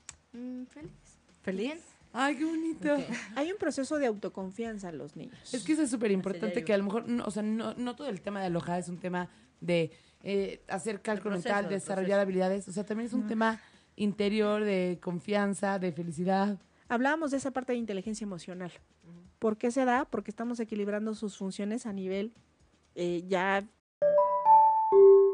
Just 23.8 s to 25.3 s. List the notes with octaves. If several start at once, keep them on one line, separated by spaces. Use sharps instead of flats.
D5
B5
A5
G4